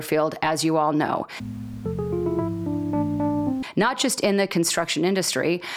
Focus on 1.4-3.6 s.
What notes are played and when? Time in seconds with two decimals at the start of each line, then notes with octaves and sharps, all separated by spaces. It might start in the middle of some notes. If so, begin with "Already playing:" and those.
Already playing: B1 A2 G#3 B3
1.85 E2 C3 F3 A3 A4
1.99 G#4
2.13 F4
2.26 E4
2.39 G#1 G#2 F3 E4
2.66 D4
2.93 G#1 G#2 E3 A3 D4
3.20 D4
3.47 C4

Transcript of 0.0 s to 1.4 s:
field, as you all know.